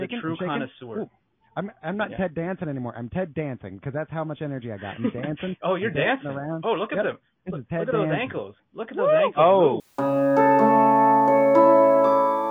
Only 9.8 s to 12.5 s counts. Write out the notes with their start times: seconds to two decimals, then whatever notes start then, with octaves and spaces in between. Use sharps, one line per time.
9.98 C#3
10.37 A4
10.59 A3
11.28 C#5
11.55 E4
12.04 D6